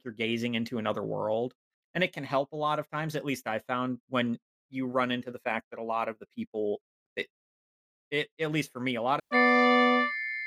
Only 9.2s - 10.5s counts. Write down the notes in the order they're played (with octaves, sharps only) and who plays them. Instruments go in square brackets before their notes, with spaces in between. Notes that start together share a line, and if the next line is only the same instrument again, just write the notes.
[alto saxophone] B3 [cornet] D5 [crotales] A6 C7 C#7